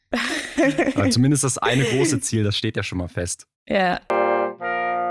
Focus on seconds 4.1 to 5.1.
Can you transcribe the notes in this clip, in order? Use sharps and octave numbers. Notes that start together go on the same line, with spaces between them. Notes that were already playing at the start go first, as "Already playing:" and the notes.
Already playing: A#2 G3 C5
A#2 F3 A#4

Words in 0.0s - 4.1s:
Aber zumindest das eine große Ziel, das steht ja schon mal fest. Ja.